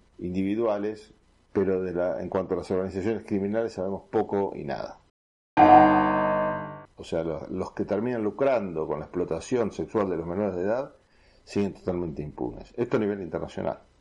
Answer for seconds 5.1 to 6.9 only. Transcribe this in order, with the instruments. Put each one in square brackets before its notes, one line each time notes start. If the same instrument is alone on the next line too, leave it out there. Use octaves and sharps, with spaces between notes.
[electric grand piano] G1 D#4 [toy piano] F#5 A5